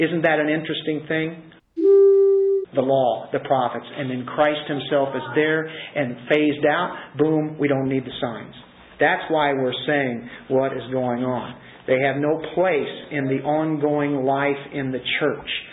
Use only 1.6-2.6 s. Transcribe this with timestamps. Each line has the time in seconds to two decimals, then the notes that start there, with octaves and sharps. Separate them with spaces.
1.77 E4
1.82 G4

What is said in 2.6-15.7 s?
the law, the prophets, and then Christ Himself is there and phased out. Boom, we don't need the signs. That's why we're saying what is going on. They have no place in the ongoing life in the church.